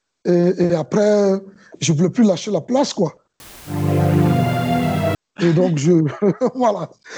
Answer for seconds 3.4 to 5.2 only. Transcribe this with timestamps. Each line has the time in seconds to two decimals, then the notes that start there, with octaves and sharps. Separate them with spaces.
3.64 G2 D3 F3
4.19 E2 B2 F5
4.74 G2 D#3 E5